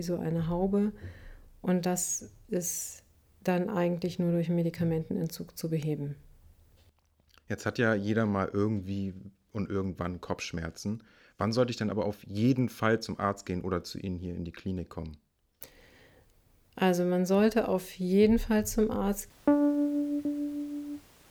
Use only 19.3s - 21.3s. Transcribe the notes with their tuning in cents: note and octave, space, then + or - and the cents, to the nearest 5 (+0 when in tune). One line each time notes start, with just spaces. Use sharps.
D4 -20
D4 -15